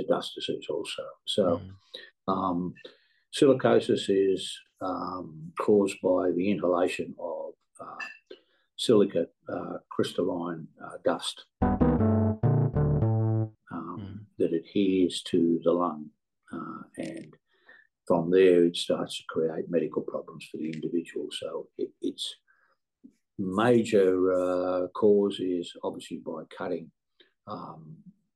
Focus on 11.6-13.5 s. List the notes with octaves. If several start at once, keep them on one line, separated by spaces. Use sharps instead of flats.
D#1 G2 B3
C2 D#3 A#3 B3
G2 A3
A#2 D3
D#1 D3
A2